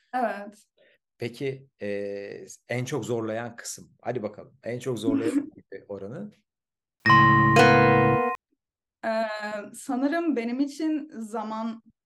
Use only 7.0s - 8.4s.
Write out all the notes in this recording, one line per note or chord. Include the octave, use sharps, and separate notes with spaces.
C#2 A2 C6 A#6
A#3 B3 D#7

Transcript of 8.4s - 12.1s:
Ee, sanırım benim için zaman